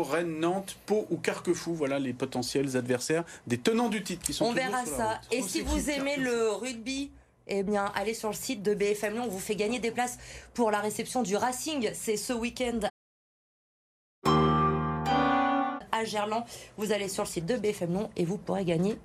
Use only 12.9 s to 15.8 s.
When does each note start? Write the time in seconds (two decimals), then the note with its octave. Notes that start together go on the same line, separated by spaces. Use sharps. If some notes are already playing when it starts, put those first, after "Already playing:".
14.25 D#2 F3 G4 C6 E6
15.06 B3 C#4 D4 G5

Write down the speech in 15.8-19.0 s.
à Gerland. Vous allez sur le site de BFM Lyon et vous pourrez gagner